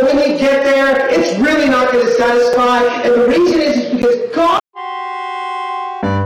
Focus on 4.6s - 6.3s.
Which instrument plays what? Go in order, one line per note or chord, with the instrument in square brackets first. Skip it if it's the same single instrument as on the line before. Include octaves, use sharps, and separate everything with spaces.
[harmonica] F#4 G4 C6
[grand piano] G2 [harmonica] B4 D5